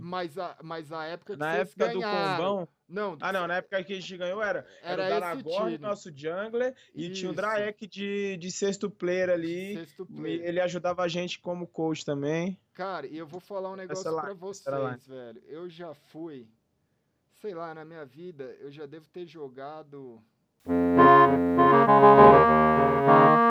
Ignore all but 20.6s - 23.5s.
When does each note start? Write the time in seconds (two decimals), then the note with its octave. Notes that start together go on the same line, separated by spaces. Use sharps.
20.67 F2
20.97 C#3 F4
21.27 F2
21.57 C#3 F4
21.72 A#3
21.87 C#3 G#3
22.02 G#3
22.17 D#2 G#3
22.32 A#3
22.47 D#2
22.76 C#3
23.07 D#3 A#3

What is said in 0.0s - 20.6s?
Mas a, mas a época que Na época ganharam. do Combão. Não, ah, não, na época que a gente ganhou era, era, era o Danagorn, nosso jungler, e Isso. tinha o Draek de, de sexto player ali. Sexto player. Ele ajudava a gente como coach também. Cara, e eu vou falar um negócio lá, pra vocês, velho. Eu já fui, sei lá, na minha vida, eu já devo ter jogado